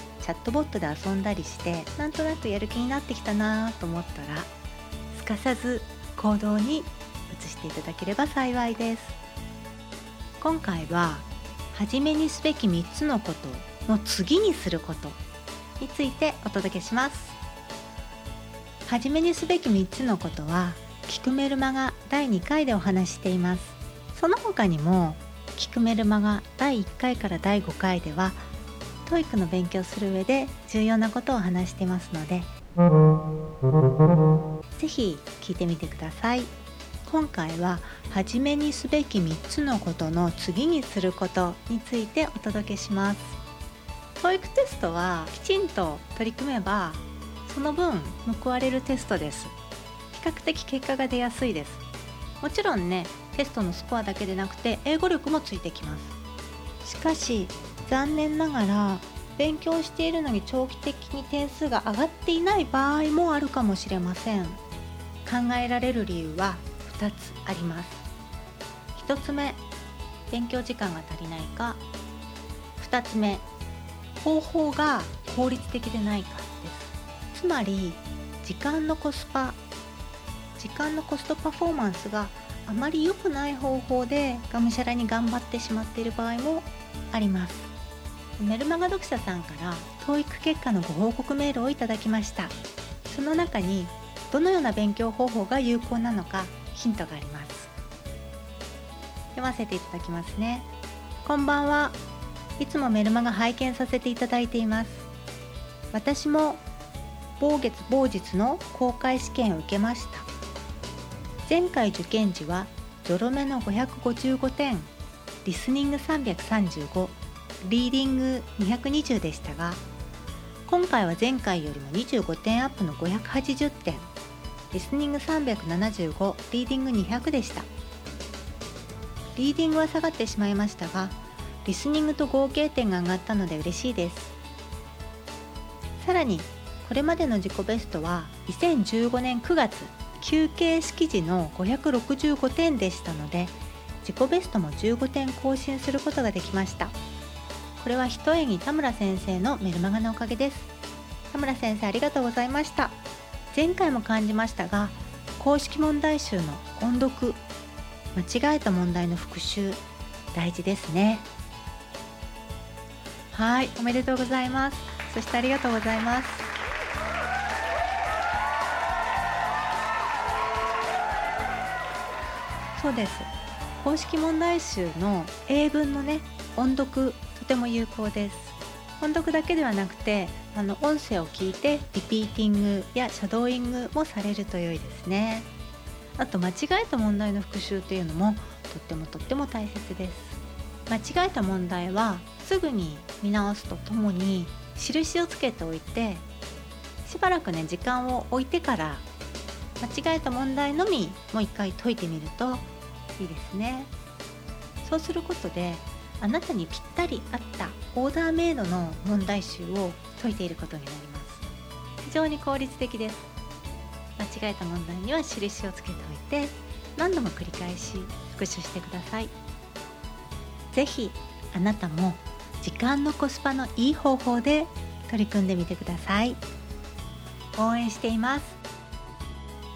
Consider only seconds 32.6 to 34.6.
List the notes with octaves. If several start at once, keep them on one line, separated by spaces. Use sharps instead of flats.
F3
D#3
C3
D#3
C3
D#3
F3
D#3